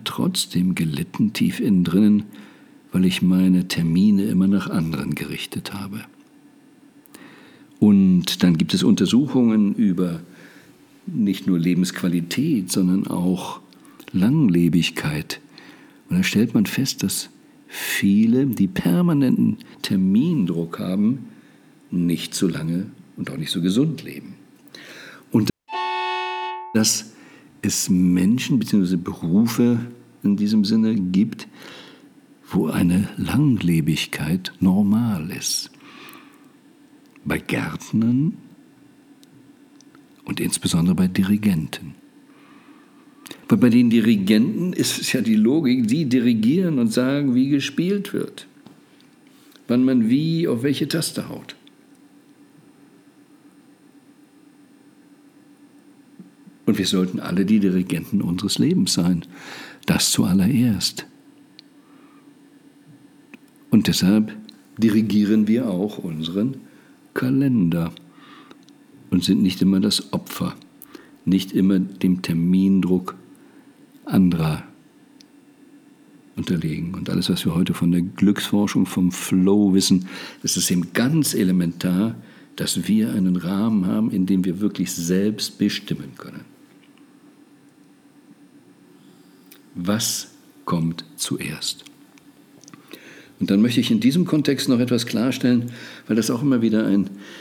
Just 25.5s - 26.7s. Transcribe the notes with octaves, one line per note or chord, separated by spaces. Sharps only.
F#4 A5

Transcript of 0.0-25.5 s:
trotzdem gelitten tief innen drinnen, weil ich meine Termine immer nach anderen gerichtet habe. Und dann gibt es Untersuchungen über nicht nur Lebensqualität, sondern auch Langlebigkeit. Und da stellt man fest, dass viele, die permanenten Termindruck haben, nicht so lange und auch nicht so gesund leben. Und